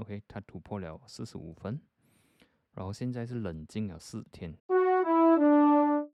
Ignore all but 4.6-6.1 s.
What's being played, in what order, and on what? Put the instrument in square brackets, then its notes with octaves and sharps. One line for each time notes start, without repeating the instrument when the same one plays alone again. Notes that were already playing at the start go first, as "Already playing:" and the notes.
[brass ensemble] F#4
E4
D4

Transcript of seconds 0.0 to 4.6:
OK，它突破了四十五分，然后现在是冷静了四天。